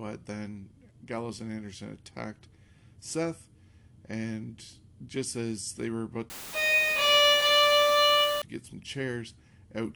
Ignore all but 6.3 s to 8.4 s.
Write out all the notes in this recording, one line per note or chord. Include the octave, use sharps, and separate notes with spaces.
D#5
D5
D5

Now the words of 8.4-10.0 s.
to get some chairs, out